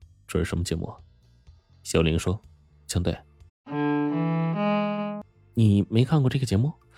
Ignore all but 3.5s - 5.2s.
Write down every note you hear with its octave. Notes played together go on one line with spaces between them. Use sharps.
D3
E3
G#3